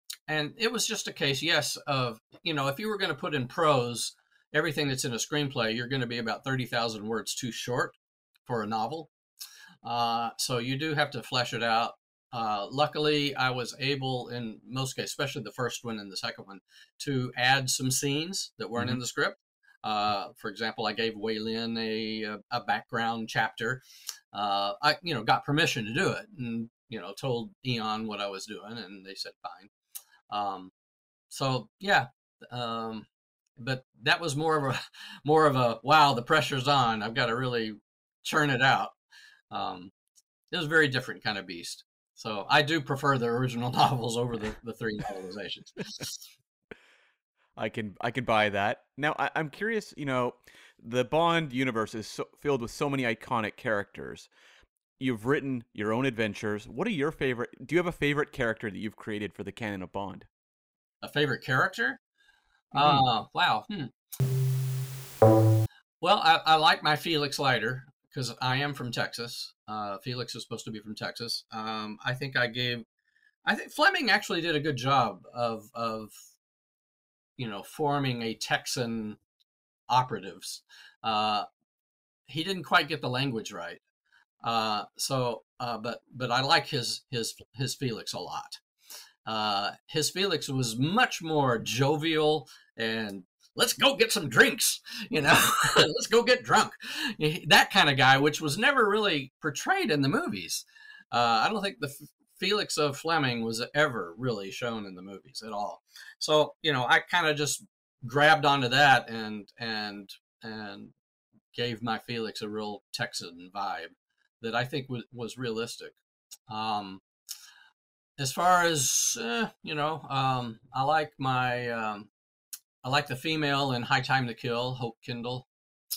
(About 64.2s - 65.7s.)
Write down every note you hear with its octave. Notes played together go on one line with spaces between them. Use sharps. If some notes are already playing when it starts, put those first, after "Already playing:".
Already playing: C3
A2